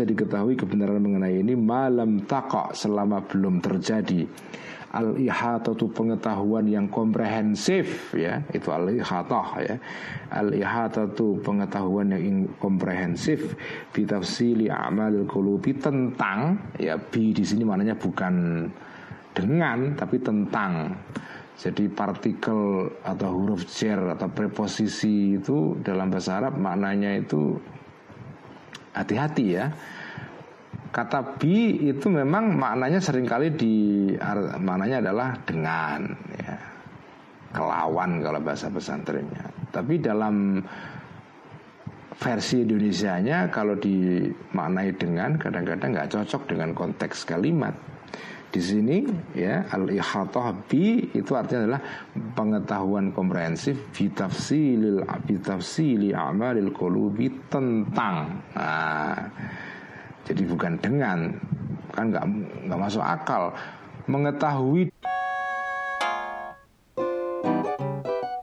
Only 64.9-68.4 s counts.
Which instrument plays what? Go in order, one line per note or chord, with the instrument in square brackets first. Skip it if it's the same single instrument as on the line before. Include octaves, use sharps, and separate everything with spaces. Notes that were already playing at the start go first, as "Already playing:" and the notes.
[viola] C#5 [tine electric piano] F#5
[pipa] G#3 A#3 F4
[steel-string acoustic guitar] D4 F4 C5
G2 E3 G3 B3 D#4
G#4 A4 C#5 D5 F#5
C#3 G3
G4 B4 E5
F#5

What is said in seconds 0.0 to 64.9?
diketahui kebenaran mengenai ini malam takok selama belum terjadi al ihatatu pengetahuan yang komprehensif ya. Itu al ihatah ya. Al ihatatu pengetahuan yang komprehensif bitafsili amal qulubi tentang ya bi di sini maknanya bukan dengan tapi tentang. Jadi partikel atau huruf jer atau preposisi itu dalam bahasa Arab maknanya itu hati-hati ya Kata bi itu memang maknanya sering kali di maknanya adalah dengan ya, kelawan kalau bahasa pesantrennya. Tapi dalam versi Indonesianya kalau dimaknai dengan kadang-kadang nggak cocok dengan konteks kalimat. Di sini ya al ihatah bi itu artinya adalah pengetahuan komprehensif bitafsilil bitafsili amalil qulubi tentang. Nah, jadi bukan dengan kan nggak nggak masuk akal. Mengetahui